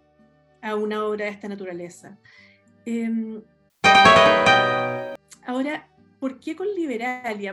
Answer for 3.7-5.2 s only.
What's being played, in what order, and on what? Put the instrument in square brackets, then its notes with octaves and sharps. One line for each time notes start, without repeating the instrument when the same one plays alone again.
[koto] G3 D#5 G5
D#5 G5
A#3 C#5 E5
B4 D#5
D#4
B2 D#5 G5